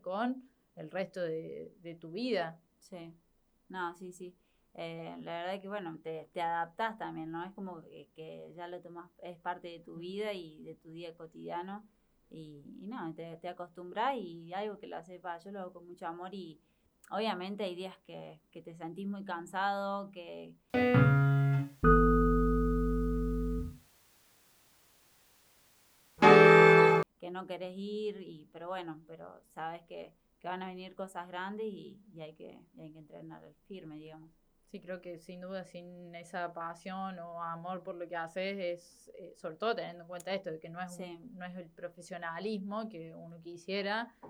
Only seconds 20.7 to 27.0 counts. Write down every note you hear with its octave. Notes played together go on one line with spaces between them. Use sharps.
B3
C#3
G1 E3 B3 A4 D#6 F#6
E3 G#3 D4 F#4 G4 A4